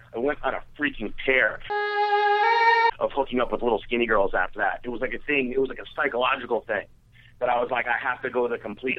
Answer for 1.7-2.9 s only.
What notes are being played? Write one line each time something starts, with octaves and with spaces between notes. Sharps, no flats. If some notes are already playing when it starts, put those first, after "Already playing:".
Already playing: G#4
A#4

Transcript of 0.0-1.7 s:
I went on a freaking tear